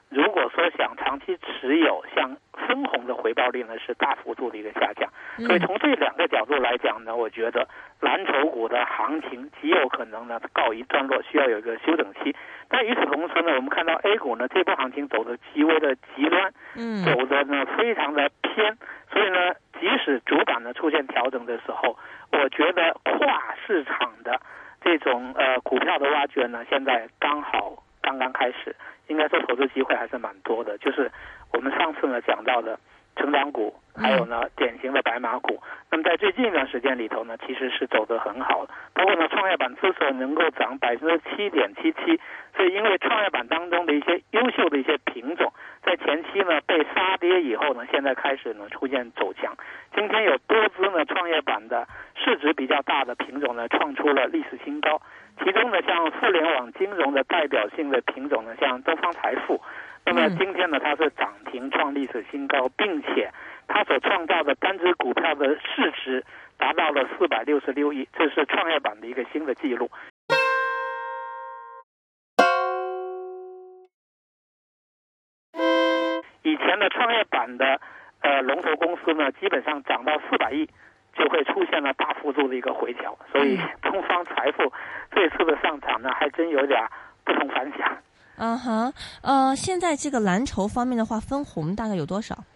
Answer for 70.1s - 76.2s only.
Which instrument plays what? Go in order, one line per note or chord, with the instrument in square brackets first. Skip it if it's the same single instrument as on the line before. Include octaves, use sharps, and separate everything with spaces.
[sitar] A#4 C5
[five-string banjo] F#4 C5 F5
[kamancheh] E4 C5